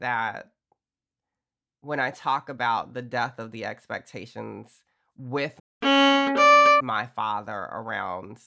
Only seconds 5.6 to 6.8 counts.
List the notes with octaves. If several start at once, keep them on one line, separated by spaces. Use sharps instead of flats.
C#4
D5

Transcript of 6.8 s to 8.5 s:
my father around